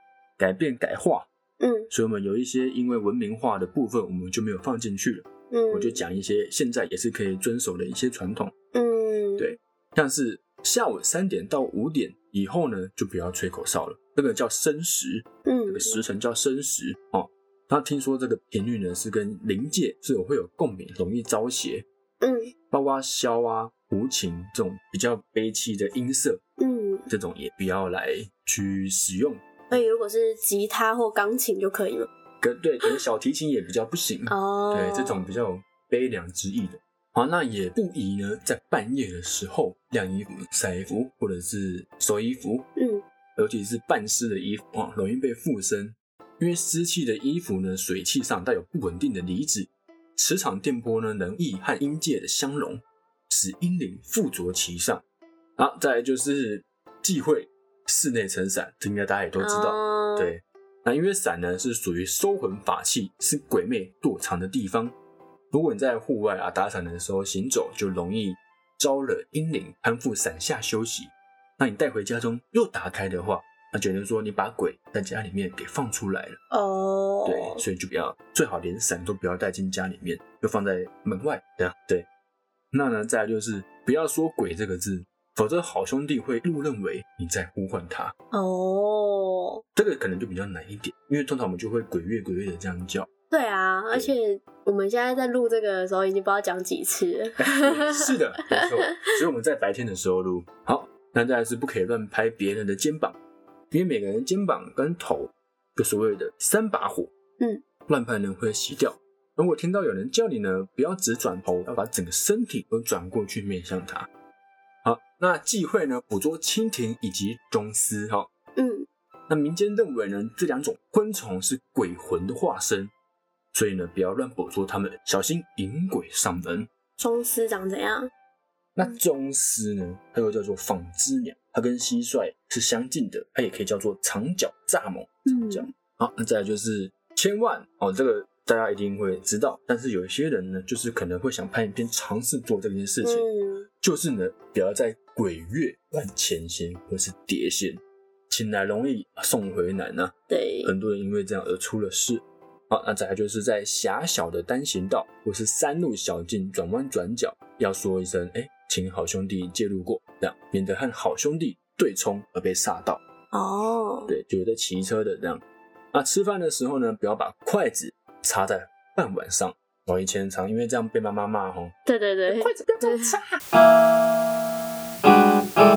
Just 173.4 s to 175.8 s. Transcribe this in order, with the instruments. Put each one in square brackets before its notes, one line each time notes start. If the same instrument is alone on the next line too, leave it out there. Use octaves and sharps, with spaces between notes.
[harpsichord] E3 A#3 E4
G3 G#3 D4 F#4 B4 D5
E3 G3 G#3 A4 D5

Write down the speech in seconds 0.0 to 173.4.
改变改化，嗯所以我们有一些因为文明化的部分，我们就没有放进去了。嗯，我就讲一些现在也是可以遵守的一些传统，嗯对像是下午三点到五点以后呢，就不要吹口哨了，这个叫申时，嗯这嗯个时辰叫申时哦。那听说这个频率呢是跟灵界是有会有共鸣，容易招邪，嗯包括箫啊、胡琴这种比较悲戚的音色，嗯，这种也不要来去使用。所以如果是吉他或钢琴就可以了。可对，可能小提琴也比较不行。哦，对，这种比较有悲凉之意的。好，那也不宜呢，在半夜的时候晾衣服、晒衣服，或者是收衣服，嗯尤其是半湿的衣服啊，容易被附身。因为湿气的衣服呢，水汽上带有不稳定的离子，磁场电波呢，能易和阴界的相融，使阴灵附着其上。好，再来就是忌讳室内撑伞，这应该大家也都知道。哦，对，那因为伞呢是属于收魂法器，是鬼魅躲藏的地方。如果你在户外啊打伞的时候行走，就容易招惹阴灵，攀附伞下休息。那你带回家中又打开的话，那就等于说你把鬼在家里面给放出来了。哦，对，所以就不要最好连伞都不要带进家里面，就放在门外。这样对。那呢，再来就是不要说鬼这个字，否则好兄弟会误认为你在呼唤他。哦，这个可能就比较难一点，因为通常我们就会鬼月鬼月的这样叫。对啊，而且我们现在在录这个的时候，已经不知道讲几次了。是的，没错。所以我们在白天的时候录。好，那再来是不可以乱拍别人的肩膀，因为每个人肩膀跟头有所谓的三把火。嗯，乱拍呢会熄掉。如果听到有人叫你呢，不要只转头，要把整个身体都转过去面向他。好，那忌讳呢捕捉蜻蜓以及螽斯。哈，嗯，那民间认为呢这两种昆虫是鬼魂的化身，所以呢不要乱捕捉它们，小心引鬼上门。螽斯长怎样？那螽斯呢，它又叫做纺织鸟，它跟蟋蟀是相近的，它也可以叫做长脚蚱蜢。嗯，这样好，那再来就是千万哦，这个大家一定会知道，但是有一些人呢，就是可能会想拍影片尝试做这件事情，嗯，就是呢，不要在鬼月乱牵线或是碟线，请来容易送回难啊。对，很多人因为这样而出了事。好，那再来就是在狭小的单行道或是山路小径转弯转角，要说一声“哎，请好兄弟介入过”，这样免得和好兄弟对冲而被煞到。哦，对，就是在骑车的这样。那吃饭的时候呢，不要把筷子插在饭碗上。我以前常因为这样被妈妈骂吼，对对对，筷子不要这样插，